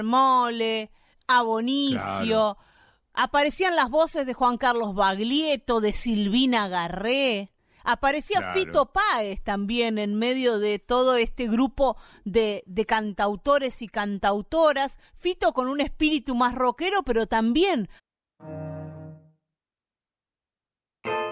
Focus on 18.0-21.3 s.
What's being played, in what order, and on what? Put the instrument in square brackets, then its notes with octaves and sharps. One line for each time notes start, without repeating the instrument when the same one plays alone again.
[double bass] F#2 D#3
[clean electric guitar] A#2 C5 D#5 [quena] A4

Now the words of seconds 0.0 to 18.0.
Mole, Abonicio, aparecían las voces de Juan Carlos Baglietto, de Silvina Garré, Aparecía Fito Páez también en medio de todo este grupo de, de, cantautores y cantautoras. Fito con un espíritu más rockero, pero también